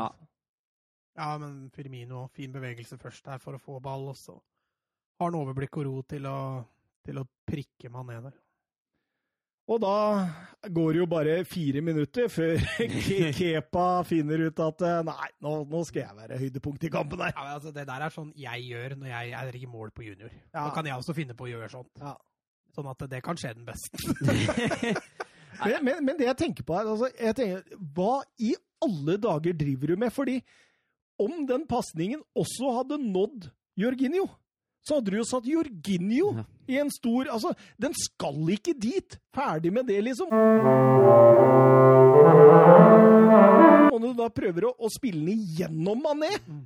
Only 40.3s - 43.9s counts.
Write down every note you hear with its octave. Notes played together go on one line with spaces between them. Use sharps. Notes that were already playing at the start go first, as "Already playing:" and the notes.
Already playing: A3
C3
A#2
A#2
C3
D3
E3
D3
E3
F3
A3
A3
G3
A3
E4
D4